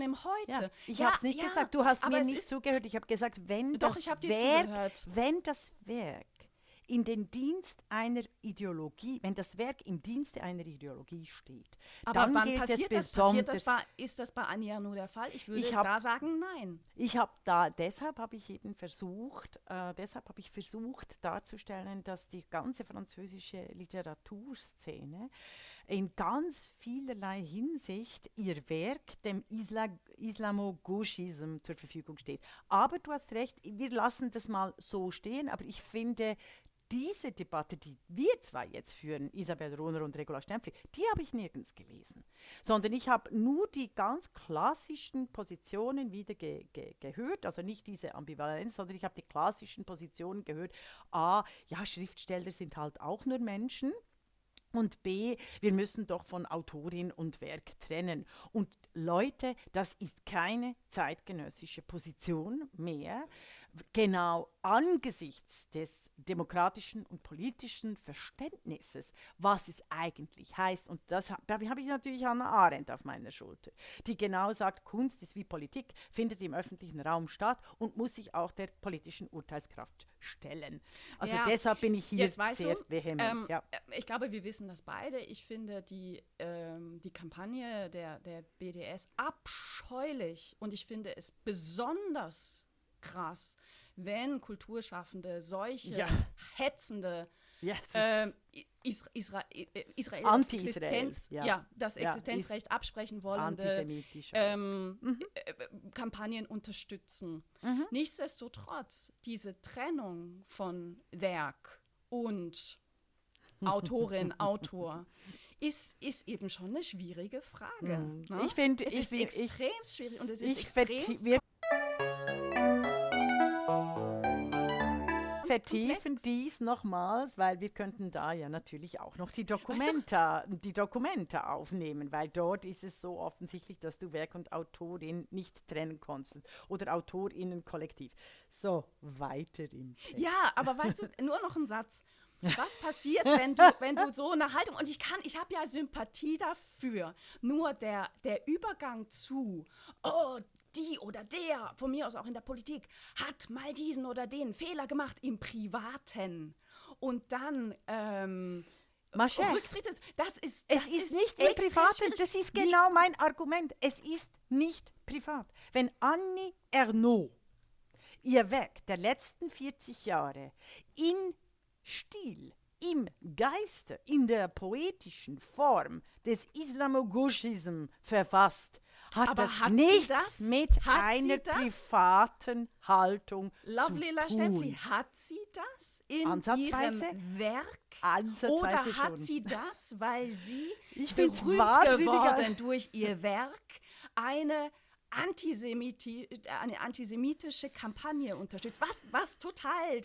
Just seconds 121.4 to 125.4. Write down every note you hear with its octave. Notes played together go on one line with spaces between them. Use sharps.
E5
C#4 D5
C#3 C#5
C#2 C#5
E5
B3 D5
C#3 E5
E2 F#5
G5
F#5
E4
E3
A2
D2 G5
D3 G5
B5
D2 A5
E4 A5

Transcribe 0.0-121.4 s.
im Heute. Ja. Ich ja, habe es nicht gesagt, du hast mir nicht zugehört. Ich habe gesagt, wenn Doch, das Werk, wenn das Werk in den Dienst einer Ideologie, wenn das Werk im Dienste einer Ideologie steht, aber dann wann passiert das? Passiert das bei, ist das bei Anja nur der Fall? Ich würde ich hab, da sagen, nein. Ich habe da, deshalb habe ich eben versucht, äh, deshalb habe ich versucht darzustellen, dass die ganze französische Literaturszene in ganz vielerlei Hinsicht ihr Werk dem Isla Islamogauchism zur Verfügung steht. Aber du hast recht, wir lassen das mal so stehen, aber ich finde, diese Debatte, die wir zwei jetzt führen, Isabel Rohner und Regula Stempfli, die habe ich nirgends gelesen. Sondern ich habe nur die ganz klassischen Positionen wieder ge ge gehört, also nicht diese Ambivalenz, sondern ich habe die klassischen Positionen gehört. A, ja, Schriftsteller sind halt auch nur Menschen. Und B, wir müssen doch von Autorin und Werk trennen. Und Leute, das ist keine zeitgenössische Position mehr. Genau angesichts des demokratischen und politischen Verständnisses, was es eigentlich heißt, und das habe hab ich natürlich Hannah Arendt auf meiner Schulter, die genau sagt, Kunst ist wie Politik, findet im öffentlichen Raum statt und muss sich auch der politischen Urteilskraft stellen. Also Ja, deshalb bin ich hier sehr du, vehement. ähm, ja. Ich glaube, wir wissen das beide. Ich finde die, ähm, die Kampagne der, der BDS abscheulich und ich finde es besonders krass, wenn Kulturschaffende solche Ja. hetzende Ja, es ist- ähm, Isra Isra äh, Israel Existenz, ja. ja. das Ja, Existenzrecht absprechen wollende Antisemitisch auch. ähm, äh, Kampagnen unterstützen. Mhm. Nichtsdestotrotz, diese Trennung von Werk und Autorin, Autor, ist, ist eben schon eine schwierige Frage. Ne? Mhm. Ich finde- es ich ist extrem schwierig und es ist extrem wir